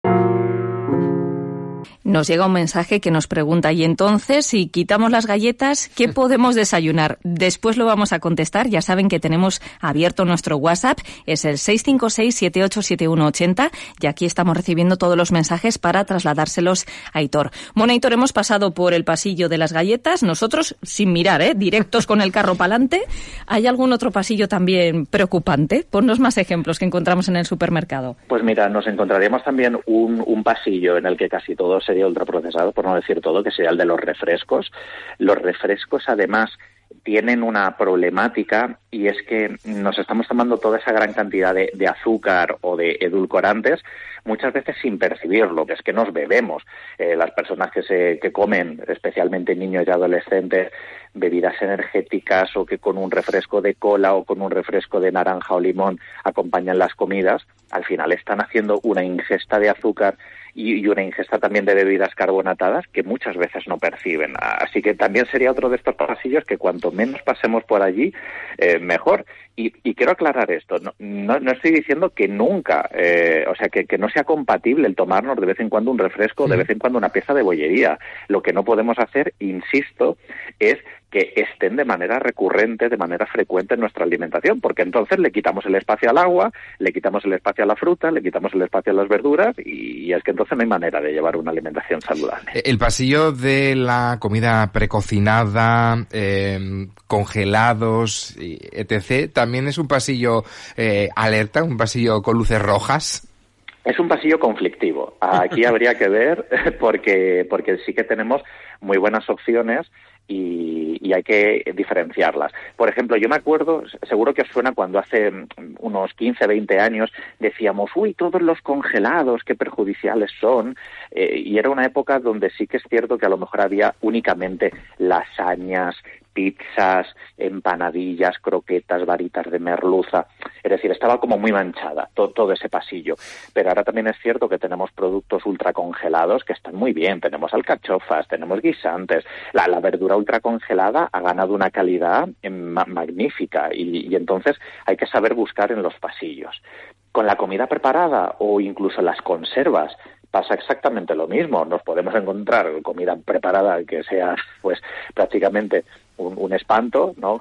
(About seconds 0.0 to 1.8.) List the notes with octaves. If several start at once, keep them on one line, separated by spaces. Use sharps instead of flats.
A#2 F#3 F5
C#3 F3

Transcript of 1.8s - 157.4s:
Nos llega un mensaje que nos pregunta, y entonces, si quitamos las galletas, ¿qué podemos desayunar? Después lo vamos a contestar. Ya saben que tenemos abierto nuestro WhatsApp, es el 656-787180, y aquí estamos recibiendo todos los mensajes para trasladárselos a Hitor. Bueno, Hitor, hemos pasado por el pasillo de las galletas, nosotros sin mirar, ¿eh? directos con el carro palante. ¿Hay algún otro pasillo también preocupante? Ponnos más ejemplos que encontramos en el supermercado. Pues mira, nos encontraríamos también un pasillo en el que casi todo sería ultraprocesado, por no decir todo, que sería el de los refrescos. Los refrescos, además, tienen una problemática y es que nos estamos tomando toda esa gran cantidad de, azúcar o de edulcorantes muchas veces sin percibirlo, que es que nos bebemos. Eh, las personas que, se, que comen, especialmente niños y adolescentes, bebidas energéticas o que con un refresco de cola o con un refresco de naranja o limón acompañan las comidas, al final están haciendo una ingesta de azúcar y, una ingesta también de bebidas carbonatadas que muchas veces no perciben. Así que también sería otro de estos pasillos que cuanto menos pasemos por allí, eh, mejor. Y, quiero aclarar esto, no, no, estoy diciendo que nunca, eh, o sea, que, que, no sea compatible el tomarnos de vez en cuando un refresco, de vez en cuando una pieza de bollería. Lo que no podemos hacer, insisto, es que estén de manera recurrente, de manera frecuente en nuestra alimentación, porque entonces le quitamos el espacio al agua, le quitamos el espacio a la fruta, le quitamos el espacio a las verduras y es que entonces no hay manera de llevar una alimentación saludable. El pasillo de la comida precocinada, eh, congelados, etc., también es un pasillo eh, alerta, un pasillo con luces rojas. Es un pasillo conflictivo. Aquí habría que ver porque, porque sí que tenemos muy buenas opciones y, hay que diferenciarlas. Por ejemplo, yo me acuerdo, seguro que os suena cuando hace unos 15, 20 años decíamos, uy, todos los congelados, qué perjudiciales son. Eh, y era una época donde sí que es cierto que a lo mejor había únicamente lasañas, pizzas, empanadillas, croquetas, varitas de merluza. Es decir, estaba como muy manchada todo, ese pasillo. Pero ahora también es cierto que tenemos productos ultracongelados que están muy bien. Tenemos alcachofas, tenemos guisantes. La, verdura ultracongelada ha ganado una calidad magnífica y, y entonces hay que saber buscar en los pasillos. Con la comida preparada o incluso las conservas, pasa exactamente lo mismo. Nos podemos encontrar comida preparada que sea, pues, prácticamente un, espanto, ¿no?